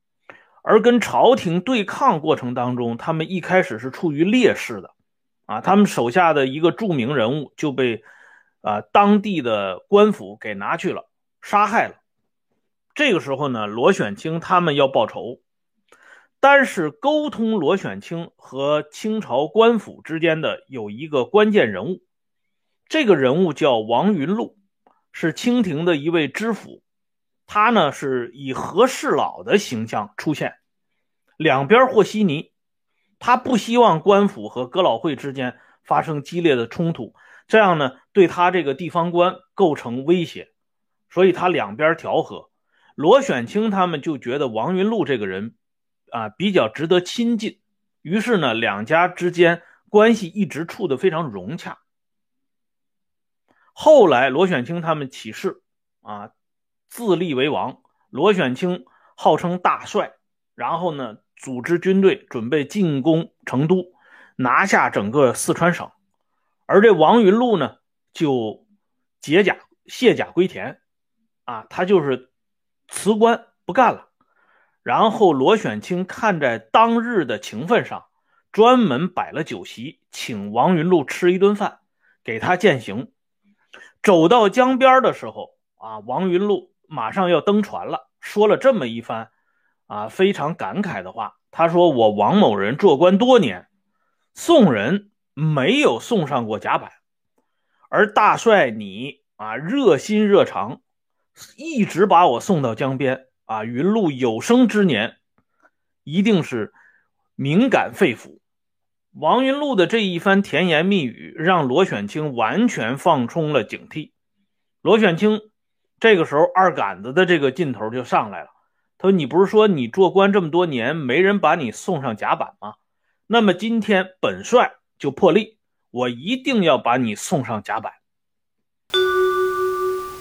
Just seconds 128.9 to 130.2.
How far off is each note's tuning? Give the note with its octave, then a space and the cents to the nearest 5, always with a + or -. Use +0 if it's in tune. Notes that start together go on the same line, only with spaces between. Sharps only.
F#4 +0 D6 +0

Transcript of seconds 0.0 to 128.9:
而跟朝廷对抗过程当中，他们一开始是处于劣势的，啊，他们手下的一个著名人物就被啊当地的官府给拿去了，杀害了。这个时候呢，罗选清他们要报仇。但是沟通罗选清和清朝官府之间的有一个关键人物，这个人物叫王云禄，是清廷的一位知府，他呢是以和事佬的形象出现，两边和稀泥，他不希望官府和哥老会之间发生激烈的冲突，这样呢对他这个地方官构成威胁，所以他两边调和。罗选清他们就觉得王云禄这个人。啊，比较值得亲近，于是呢，两家之间关系一直处得非常融洽。后来罗选清他们起事，啊，自立为王。罗选清号称大帅，然后呢，组织军队准备进攻成都，拿下整个四川省。而这王云禄呢，就解甲卸甲归田，啊，他就是辞官不干了。然后罗选清看在当日的情分上，专门摆了酒席，请王云禄吃一顿饭，给他饯行。走到江边的时候，啊，王云禄马上要登船了，说了这么一番，啊，非常感慨的话。他说：“我王某人做官多年，送人没有送上过甲板，而大帅你啊，热心热肠，一直把我送到江边啊。云禄有生之年，一定是敏感肺腑。”王云禄的这一番甜言蜜语，让罗选清完全放松了警惕。罗选清这个时候二杆子的这个劲头就上来了。他说：“你不是说你做官这么多年，没人把你送上甲板吗？那么今天本帅就破例，我一定要把你送上甲板。”